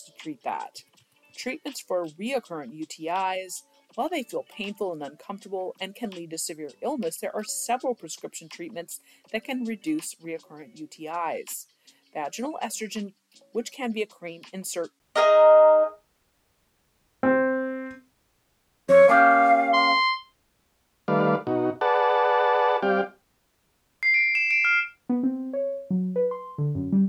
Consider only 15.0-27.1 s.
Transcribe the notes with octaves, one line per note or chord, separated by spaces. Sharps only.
D#4 G#4 A#4 D#5
C4
F2 C#5
A#3 C#4 G4 F5
C6
D#3 G3 A3 B4 D5 F5
B2 D#4 F#4
G#4 B4 D5 F#5 A5
G3 C4 G4 D5 F5 G5
C7
D7
E7
D7
F6
B3
C4
C#5
F#3
B4
C6
D3
F#2
G3